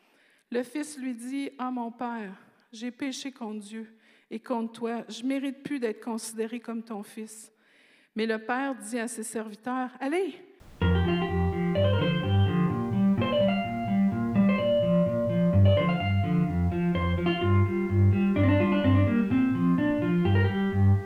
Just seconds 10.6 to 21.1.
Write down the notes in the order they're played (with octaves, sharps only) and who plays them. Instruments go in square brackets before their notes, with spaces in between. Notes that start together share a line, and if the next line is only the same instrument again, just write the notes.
[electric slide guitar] F2 A#4
G4
F3 F4
G4
F2
F3
G2 D5
C5
A#4
D3 F3 C5
G2 G4
D3 F3
A#2
G3
A#2 C5
D5
G3
F5
A#2
G3
A#2
G3
C5
A#2 D5
F3
A#2
F3
G2
D5
D3 F3 C5
F5
G2 F5
D3 F3
F2
F3
F2 C5
F3
F4
G2 F4
G3
G2
G3
G2 D4
C4
D4
G3 F4
D4
G2 C4
D4
G3 A#3
A#2 C4
F3
A#2 D4
F3 F4
G2 G4
A#4
G3 G4
G2